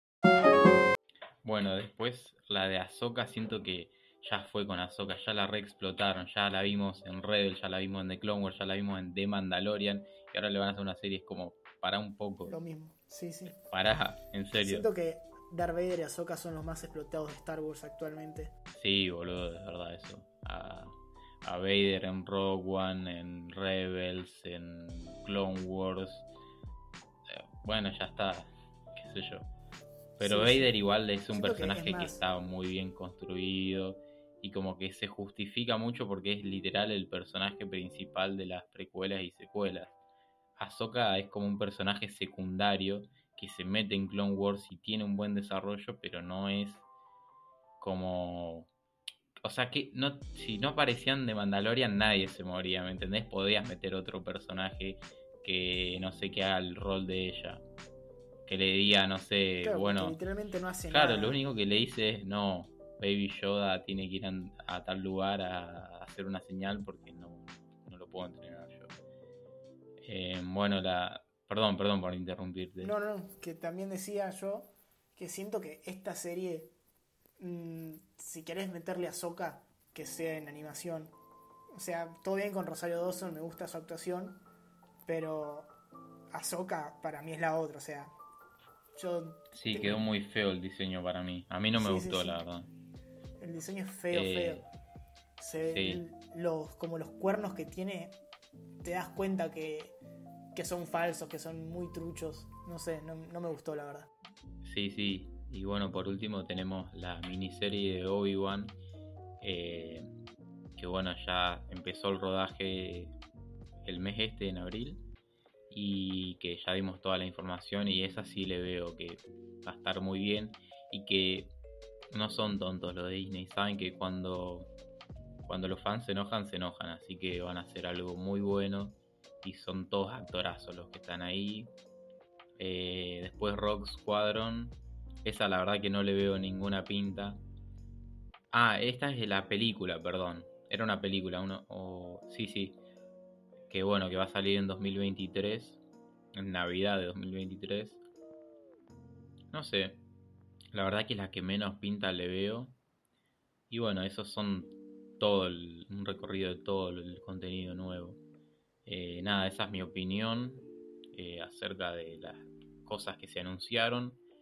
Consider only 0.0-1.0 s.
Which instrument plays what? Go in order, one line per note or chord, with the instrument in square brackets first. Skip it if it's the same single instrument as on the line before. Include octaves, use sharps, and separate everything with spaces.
[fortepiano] F#3 [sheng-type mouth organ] F5
[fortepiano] C#4 G#4 [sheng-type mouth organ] D#5
[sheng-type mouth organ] C#5
[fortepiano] F#3 [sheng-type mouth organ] C5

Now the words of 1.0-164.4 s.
Bueno, después la de Ahsoka siento que ya fue con Ahsoka, ya la reexplotaron, ya la vimos en Rebel, ya la vimos en The Clone Wars, ya la vimos en The Mandalorian y ahora le van a hacer una serie, es como, para un poco, lo mismo sí sí para, en serio. siento que Darth Vader y Ahsoka son los más explotados de Star Wars actualmente Sí, boludo, es verdad eso. A, a Vader en Rogue One, en Rebels, en Clone Wars. Eh, Bueno, ya está, qué sé yo. Pero Sí. Vader igual es un que personaje es que, más- está muy bien construido y como que se justifica mucho porque es literal el personaje principal de las precuelas y secuelas. Ahsoka es como un personaje secundario que se mete en Clone Wars y tiene un buen desarrollo, pero no es como... O sea, que no, si no aparecían de Mandalorian nadie se moría, ¿me entendés? Podías meter otro personaje que no sé qué haga el rol de ella. Que le diga, no sé, Claro, bueno... literalmente no hace Claro, nada lo único que le dice es no, Baby Yoda tiene que ir a, a tal lugar a, a hacer una señal porque no, no lo puedo entrenar yo. Eh, bueno, la... Perdón, perdón por interrumpirte. no no que también decía yo que siento que esta serie mm, si querés meterle a Ahsoka que sea en animación o sea todo bien con Rosario Dawson me gusta su actuación pero Ahsoka para mí es la otra o sea yo sí, tengo- quedó muy feo el diseño para mí. A mí no me Sí, gustó, sí, sí. la verdad. El diseño es feo, Eh, feo. Se ven los, como los cuernos que tiene, te das cuenta que, que son falsos, que son muy truchos. No sé, no, no me gustó la verdad. Sí, sí. Y bueno, por último tenemos la miniserie de Obi-Wan. eh, que bueno, ya empezó el rodaje el mes este, en abril. Y que ya dimos toda la información. Y esa sí le veo que va a estar muy bien. Y que no son tontos los de Disney, saben que cuando, cuando los fans se enojan, se enojan, así que van a hacer algo muy bueno y son todos actorazos los que están ahí. Eh, después Rock Squadron, esa la verdad que no le veo ninguna pinta. Ah, esta es de la película, perdón. Era una película, uno, o sí, sí. Que bueno, que va a salir en 2023, en Navidad de 2023. No sé, la verdad que es la que menos pinta le veo. Y bueno, esos son todo el, un recorrido de todo el contenido nuevo. Eh, nada, esa es mi opinión eh, acerca de las cosas que se anunciaron.